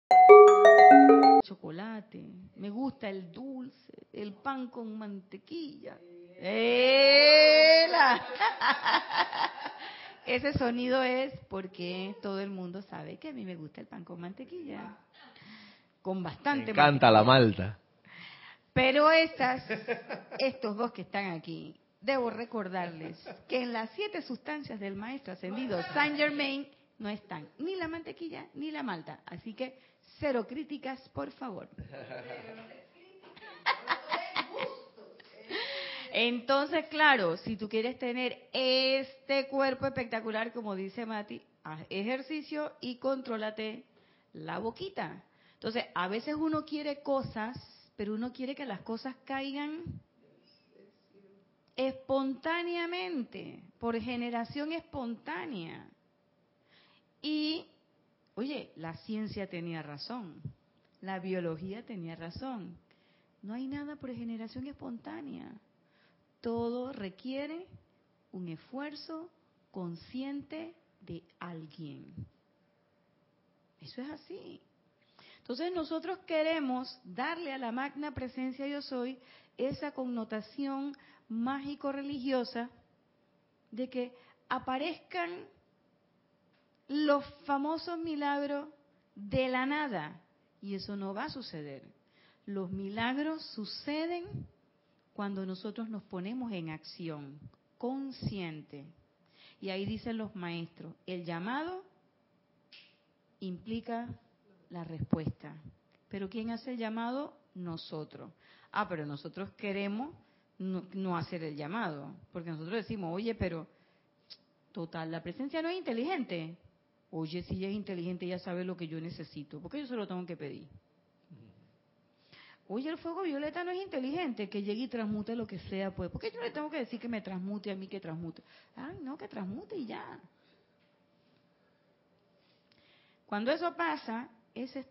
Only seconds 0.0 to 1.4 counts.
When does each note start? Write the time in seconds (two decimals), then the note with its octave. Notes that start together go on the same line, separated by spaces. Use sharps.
0.11 F#5
0.29 G#4
0.48 D#6
0.65 E5
0.78 F#5
0.91 C#4
1.09 A4
1.23 G5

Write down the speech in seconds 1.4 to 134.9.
chocolate, me gusta el dulce, el pan con mantequilla. Ese sonido es porque todo el mundo sabe que a mí me gusta el pan con mantequilla. Con bastante Me encanta la malta. Pero estas, estos dos que están aquí, debo recordarles que en las siete sustancias del maestro ascendido Saint Germain no están ni la mantequilla ni la malta. Así que cero críticas, por favor. Entonces, claro, si tú quieres tener este cuerpo espectacular, como dice Mati, haz ejercicio y contrólate la boquita. Entonces, a veces uno quiere cosas, pero uno quiere que las cosas caigan espontáneamente, por generación espontánea. Y, oye, la ciencia tenía razón, la biología tenía razón. No hay nada por generación espontánea. Todo requiere un esfuerzo consciente de alguien. Eso es así. Entonces nosotros queremos darle a la magna presencia yo soy esa connotación mágico-religiosa de que aparezcan los famosos milagros de la nada. Y eso no va a suceder. Los milagros suceden cuando nosotros nos ponemos en acción consciente. Y ahí dicen los maestros, el llamado implica la respuesta. Pero ¿quién hace el llamado? Nosotros. Ah, pero nosotros queremos no, hacer el llamado, porque nosotros decimos, oye, pero total, la presencia no es inteligente. Oye, si ella es inteligente, ella sabe lo que yo necesito, porque yo se lo tengo que pedir. Oye, el fuego violeta no es inteligente, que llegue y transmute lo que sea, pues. ¿Por qué yo le tengo que decir que me transmute a mí que transmute? Ay, no, que transmute y ya. Cuando eso pasa, esa es